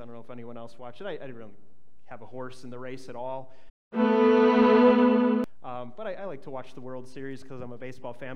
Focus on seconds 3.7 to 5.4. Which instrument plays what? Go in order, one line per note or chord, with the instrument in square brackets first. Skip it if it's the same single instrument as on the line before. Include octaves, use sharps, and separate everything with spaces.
[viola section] A3 B3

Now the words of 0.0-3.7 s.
I don't know if anyone else watched it. I, I didn't really have a horse in the race at all.